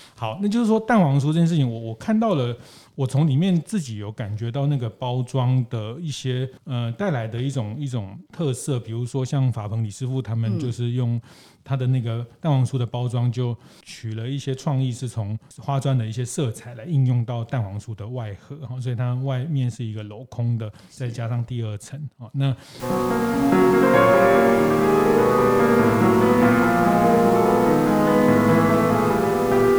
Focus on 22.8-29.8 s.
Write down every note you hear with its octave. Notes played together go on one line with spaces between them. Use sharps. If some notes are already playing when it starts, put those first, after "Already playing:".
Already playing: B2 C5
F#3
A#3
C#3
F#3
A#3
C5
A#2 C#5
G3
A#3
D#3
G4
G#3
G#4
B3 A4
A#4
B2 B4
G3
A#3
A2
F#3
B3
A#2
F3
G#3
A#2 A#4
F#3
A4
B3
D#3
G#3
B3
A2
E3
A3
A#2 G#4
G3
B3
A#2 G4